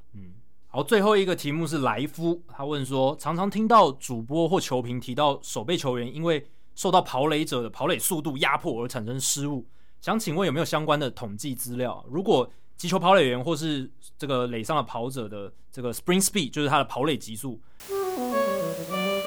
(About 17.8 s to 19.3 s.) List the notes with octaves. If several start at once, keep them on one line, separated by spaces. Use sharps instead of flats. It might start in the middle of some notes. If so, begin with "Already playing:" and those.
G4
F#4
B3
A3 C#5
G3
E3
E3
E3
F#3 D5
G3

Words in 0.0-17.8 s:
嗯，好，最后一个题目是莱夫，他问说，常常听到主播或球评提到守备球员因为受到跑垒者的跑垒速度压迫而产生失误，想请问有没有相关的统计资料？如果击球跑垒员或是这个垒上的跑者的这个 spring speed，就是他的跑垒极速